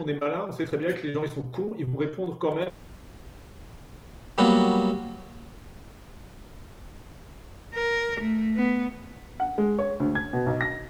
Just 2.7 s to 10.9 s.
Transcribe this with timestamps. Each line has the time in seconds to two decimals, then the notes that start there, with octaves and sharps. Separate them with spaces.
4.38 F#3 G3 A#3 B3 F#4
7.74 A#4
8.20 A3
8.56 B3
9.40 F#5
9.58 G#3
9.79 C#5
10.00 D2
10.15 G#6
10.33 B2
10.46 B1
10.61 A#6